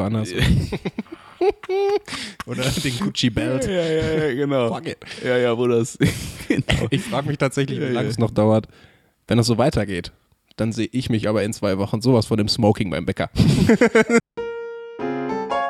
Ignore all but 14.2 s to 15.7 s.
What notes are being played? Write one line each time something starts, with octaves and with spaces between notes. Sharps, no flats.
A#4
C#3 C4 F4 G#4
G3 A4
C#5 F5 G#5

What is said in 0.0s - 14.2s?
anhast. Oder den Gucci-Belt. Ja, ja, ja, genau. Fuck it. Ja, ja, wo das. genau. Ich frage mich tatsächlich, wie Ja, lange ja. es noch dauert. Wenn das so weitergeht, dann sehe ich mich aber in zwei Wochen sowas von dem Smoking beim Bäcker.